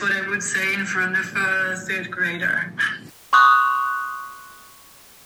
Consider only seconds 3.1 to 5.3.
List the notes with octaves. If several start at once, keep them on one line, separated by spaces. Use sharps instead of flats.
C6 C#6 D#6 F#6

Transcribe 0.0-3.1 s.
what I would say in front of a third grader.